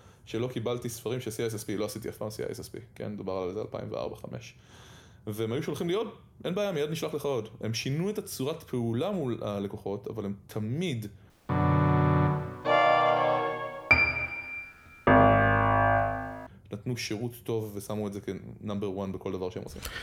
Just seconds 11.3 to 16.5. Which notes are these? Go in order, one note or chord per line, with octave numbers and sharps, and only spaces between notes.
F#2 B2 D3
B2 D#3 D5 F5
C#5
D7
G#1